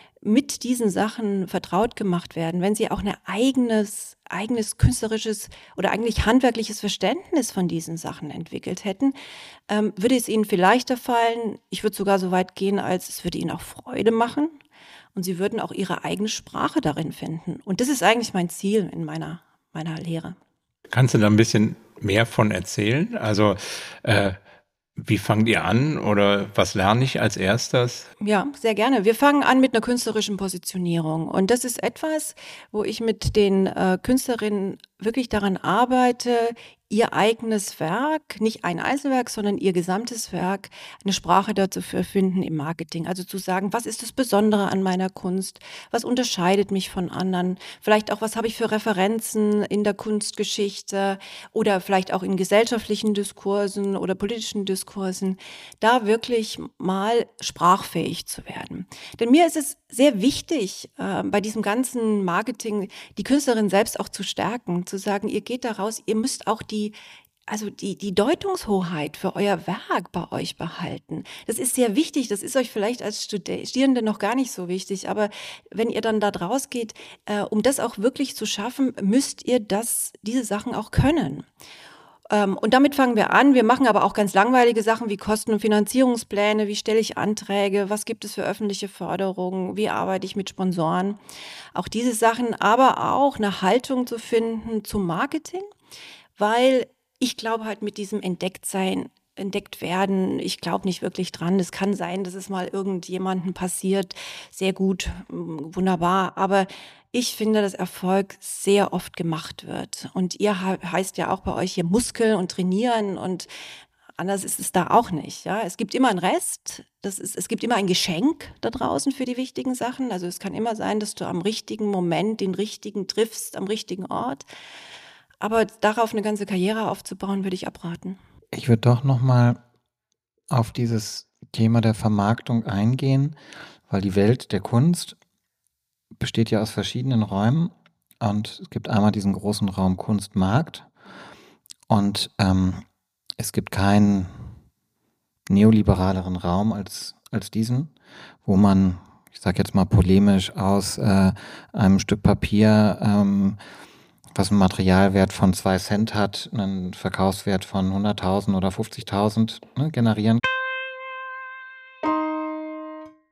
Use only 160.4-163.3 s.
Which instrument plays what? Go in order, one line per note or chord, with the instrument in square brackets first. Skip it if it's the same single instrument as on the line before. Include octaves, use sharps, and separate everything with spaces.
[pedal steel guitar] C5
[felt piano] D#4 C6